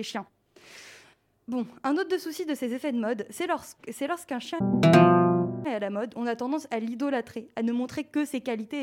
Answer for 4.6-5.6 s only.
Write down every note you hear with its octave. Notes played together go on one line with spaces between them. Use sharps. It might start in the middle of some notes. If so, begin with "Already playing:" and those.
Already playing: B2 G3
B2
E3
B2 F3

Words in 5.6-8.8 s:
est à la mode, on a tendance à l'idolâtrer, à ne montrer que ses qualités